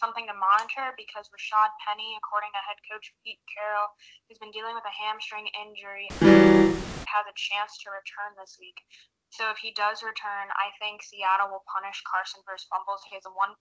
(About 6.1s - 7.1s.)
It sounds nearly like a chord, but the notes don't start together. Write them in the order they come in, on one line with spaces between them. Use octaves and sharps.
E3 G3 F#3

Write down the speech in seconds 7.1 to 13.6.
has a chance to return this week. So if he does return, I think Seattle will punish Carson for his fumbles. He has one